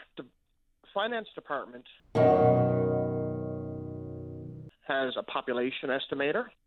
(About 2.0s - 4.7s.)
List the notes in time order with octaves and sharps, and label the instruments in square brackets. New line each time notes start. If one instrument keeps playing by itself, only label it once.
[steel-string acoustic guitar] F#2 B2 D#3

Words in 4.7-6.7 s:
has a population estimator